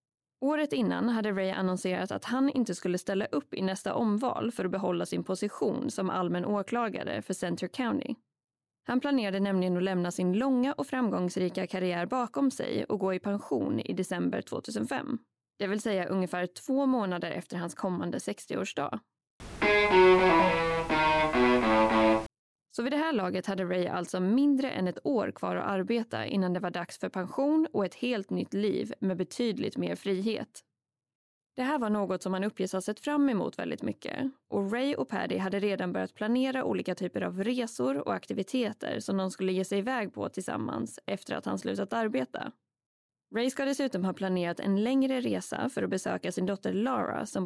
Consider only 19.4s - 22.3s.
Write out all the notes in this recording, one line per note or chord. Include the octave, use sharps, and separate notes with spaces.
G#3
F#3
F#3
E3
F#3
E3
D#3
B2
A2
A2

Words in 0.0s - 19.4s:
Året innan hade Ray annonserat att han inte skulle ställa upp i nästa omval för att behålla sin position som allmän åklagare för Center County. Han planerade nämligen att lämna sin långa och framgångsrika karriär bakom sig och gå i pension i december 2005 det vill säga ungefär två månader efter hans kommande 60-årsdag.